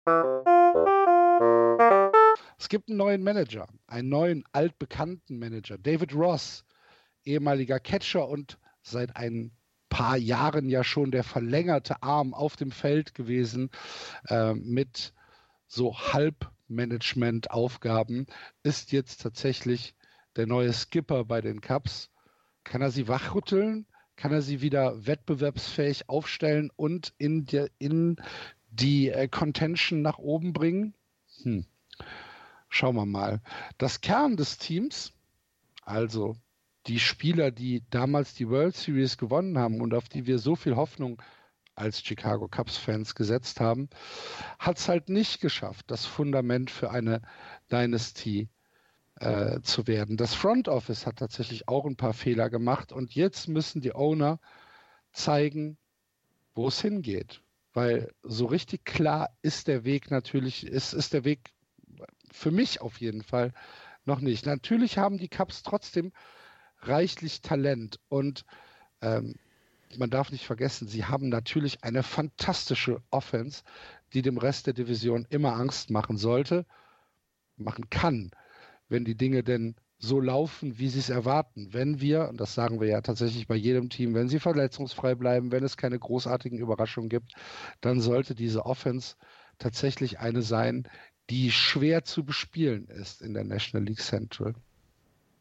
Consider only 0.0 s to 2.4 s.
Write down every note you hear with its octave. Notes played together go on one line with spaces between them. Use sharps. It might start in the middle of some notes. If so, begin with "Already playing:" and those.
E3
C3
F4
E2
G4
F4
A#2
A#3
G3
A4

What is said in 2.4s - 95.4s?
Es gibt einen neuen Manager, einen neuen altbekannten Manager, David Ross, ehemaliger Catcher und seit ein paar Jahren ja schon der verlängerte Arm auf dem Feld gewesen äh, mit so Halbmanagement-Aufgaben, ist jetzt tatsächlich der neue Skipper bei den Cups. Kann er sie wachrütteln? Kann er sie wieder wettbewerbsfähig aufstellen und in die, in die äh, Contention nach oben bringen? Hm. Schauen wir mal. Das Kern des Teams, also die Spieler, die damals die World Series gewonnen haben und auf die wir so viel Hoffnung als Chicago Cubs-Fans gesetzt haben, hat es halt nicht geschafft, das Fundament für eine Dynasty äh, zu werden. Das Front Office hat tatsächlich auch ein paar Fehler gemacht und jetzt müssen die Owner zeigen, wo es hingeht. Weil so richtig klar ist der Weg natürlich, ist, ist der Weg für mich auf jeden Fall noch nicht. Natürlich haben die Cubs trotzdem reichlich Talent und ähm, man darf nicht vergessen, sie haben natürlich eine fantastische Offense, die dem Rest der Division immer Angst machen sollte, machen kann, wenn die Dinge denn so laufen, wie sie es erwarten. Wenn wir, und das sagen wir ja tatsächlich bei jedem Team, wenn sie verletzungsfrei bleiben, wenn es keine großartigen Überraschungen gibt, dann sollte diese Offense tatsächlich eine sein, die schwer zu bespielen ist in der National League Central.